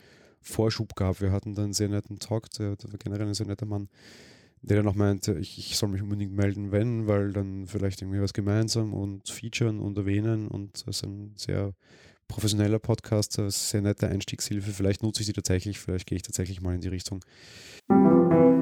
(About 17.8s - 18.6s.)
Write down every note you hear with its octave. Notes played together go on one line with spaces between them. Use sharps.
G3 C4
E3
F3
E3 C4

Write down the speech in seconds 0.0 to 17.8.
Vorschub gab. Wir hatten dann einen sehr netten Talk, der, der war generell ein sehr netter Mann, der dann auch meinte, ich, ich soll mich unbedingt melden, wenn, weil dann vielleicht irgendwie was gemeinsam und featuren und erwähnen und das ist ein sehr professioneller Podcaster, sehr nette Einstiegshilfe. Vielleicht nutze ich die tatsächlich, vielleicht gehe ich tatsächlich mal in die Richtung.